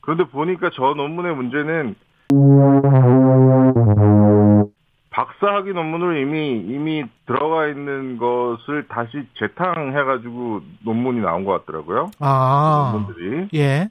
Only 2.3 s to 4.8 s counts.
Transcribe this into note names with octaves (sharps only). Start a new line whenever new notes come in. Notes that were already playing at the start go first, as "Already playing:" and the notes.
Already playing: C#3
C#3
C3
B2
C3
A#2
G#2
G#2